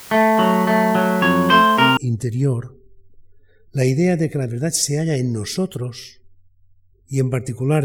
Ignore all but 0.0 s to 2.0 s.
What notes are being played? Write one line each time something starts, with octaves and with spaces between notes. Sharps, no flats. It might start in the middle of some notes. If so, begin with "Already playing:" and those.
A3
F#3
A3
F#3
F2 C#5
A3 C5
C3 A#4